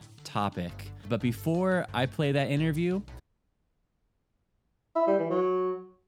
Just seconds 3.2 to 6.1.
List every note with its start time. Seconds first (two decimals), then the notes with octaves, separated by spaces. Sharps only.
4.96 E4
5.07 G3
5.19 E3
5.30 F#3